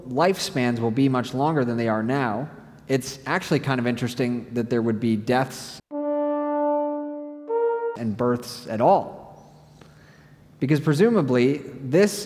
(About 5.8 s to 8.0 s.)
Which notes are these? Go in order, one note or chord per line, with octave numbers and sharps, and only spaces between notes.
D4
A#4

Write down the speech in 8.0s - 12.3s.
and births at all because presumably, this